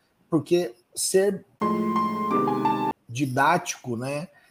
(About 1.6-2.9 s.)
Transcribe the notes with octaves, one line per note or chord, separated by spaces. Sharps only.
A2 F3 G#3 C6
C6
C3 D#3 G#3 B3 D6
G#5
A5